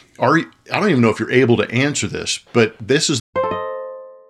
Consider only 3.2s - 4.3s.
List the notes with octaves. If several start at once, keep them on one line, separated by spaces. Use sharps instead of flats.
C5
A4
D#5